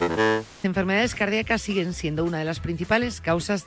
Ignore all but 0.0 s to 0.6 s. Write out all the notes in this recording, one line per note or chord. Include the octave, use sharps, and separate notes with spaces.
F2
E2
A2